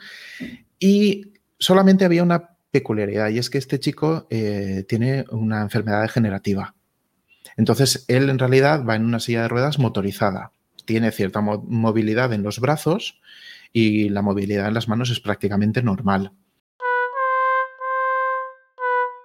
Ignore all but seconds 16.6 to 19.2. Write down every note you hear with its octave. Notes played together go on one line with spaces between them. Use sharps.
B4
C5
C5
B4